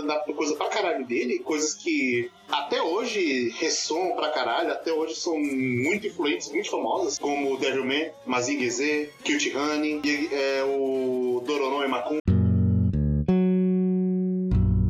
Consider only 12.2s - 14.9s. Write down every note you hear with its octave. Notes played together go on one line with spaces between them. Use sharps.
F#2 A#2
D2
F#3
A#1 F#2